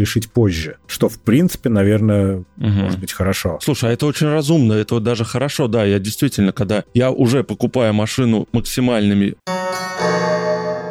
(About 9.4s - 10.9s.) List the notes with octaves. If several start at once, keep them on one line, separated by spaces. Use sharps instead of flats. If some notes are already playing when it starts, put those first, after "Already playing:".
F#3
F#4 F#5
F2 B2 D#3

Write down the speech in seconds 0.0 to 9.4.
решить позже, что, в принципе, наверное, угу. может быть хорошо. Слушай, а это очень разумно, это вот даже хорошо, да, я действительно, когда я уже покупаю машину максимальными,